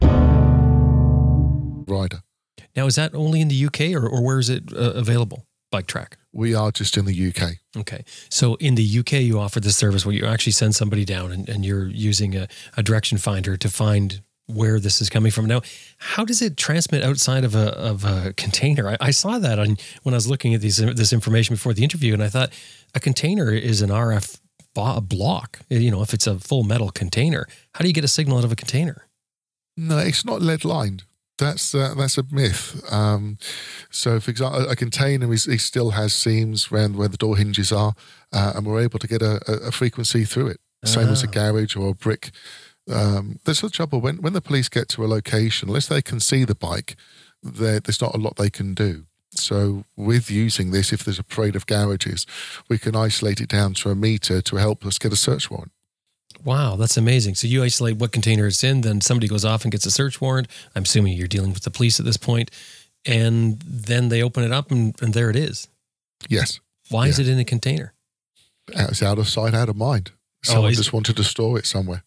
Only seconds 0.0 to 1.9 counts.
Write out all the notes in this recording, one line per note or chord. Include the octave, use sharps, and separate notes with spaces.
D2 G#2 B2 D3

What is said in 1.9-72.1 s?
rider. Now, is that only in the UK, or, or where is it uh, available? Bike Track. We are just in the UK. Okay. So in the UK, you offer this service where you actually send somebody down and, and you're using a, a direction finder to find where this is coming from. Now, how does it transmit outside of a, of a container? I, I saw that on when I was looking at these, this information before the interview, and I thought a container is an RF block. You know, if it's a full metal container, how do you get a signal out of a container? No, it's not lead lined. That's uh, that's a myth. Um, so, for example, a container is it still has seams around where the door hinges are, uh, and we're able to get a, a, frequency through it. Same as a Ah. garage or a brick. Um, there's the trouble when when the police get to a location, unless they can see the bike, there's not a lot they can do. So, with using this, if there's a parade of garages, we can isolate it down to a meter to help us get a search warrant. Wow, that's amazing. So you isolate what container it's in, then somebody goes off and gets a search warrant. I'm assuming you're dealing with the police at this point, and then they open it up and, and there it is. Yes, Why is it in a container? it's out of sight, out of mind. Oh, Someone is- just wanted to store it somewhere.